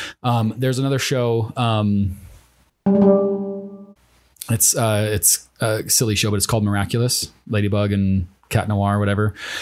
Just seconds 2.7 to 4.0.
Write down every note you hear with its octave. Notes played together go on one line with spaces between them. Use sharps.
G3
G#3
G3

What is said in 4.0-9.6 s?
it's uh, it's a silly show, but it's called Miraculous. Ladybug and Cat Noir, whatever.